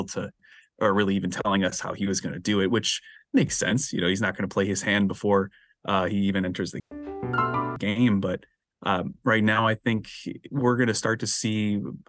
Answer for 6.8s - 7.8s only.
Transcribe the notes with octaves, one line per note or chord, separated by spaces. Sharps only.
D4
G4
B2
F6
A3 C6 E6
D4 B5 D6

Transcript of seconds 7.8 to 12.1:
game. But um, right now, I think we're going to start to see